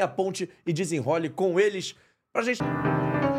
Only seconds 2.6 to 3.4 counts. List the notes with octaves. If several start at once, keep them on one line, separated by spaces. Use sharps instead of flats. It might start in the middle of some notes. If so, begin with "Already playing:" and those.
Already playing: F1 E2 C3 D#3 D4
F1 E2 C3 D#3
D4
C#4